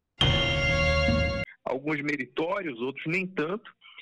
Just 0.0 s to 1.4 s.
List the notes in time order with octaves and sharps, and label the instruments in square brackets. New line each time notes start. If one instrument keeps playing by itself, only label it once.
[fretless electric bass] D#1 C2 A#2 [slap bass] D3 [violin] C#5 F5 [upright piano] G7
[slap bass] D#2
[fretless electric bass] A#1 G#2 A#3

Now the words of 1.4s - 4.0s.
alguns meritórios, outros nem tanto.